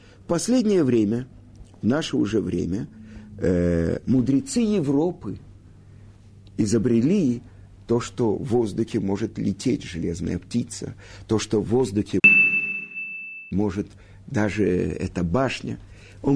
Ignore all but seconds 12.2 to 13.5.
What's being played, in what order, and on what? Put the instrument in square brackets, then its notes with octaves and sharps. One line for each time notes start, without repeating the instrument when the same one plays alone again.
[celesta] E7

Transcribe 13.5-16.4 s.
может даже эта башня. Он